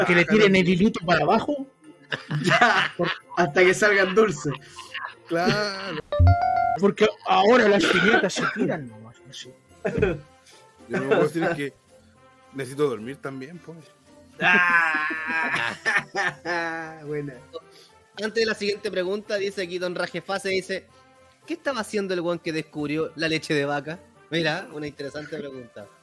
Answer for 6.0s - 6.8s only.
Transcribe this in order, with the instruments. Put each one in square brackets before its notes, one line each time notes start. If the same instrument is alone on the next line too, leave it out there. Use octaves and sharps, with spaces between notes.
[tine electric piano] D5
[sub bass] F2
[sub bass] F#2 [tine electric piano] F5
[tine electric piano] F#5
F5